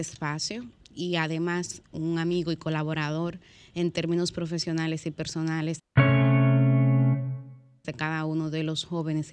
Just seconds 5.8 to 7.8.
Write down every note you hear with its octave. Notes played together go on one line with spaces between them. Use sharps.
C3 A3 C#4 C#5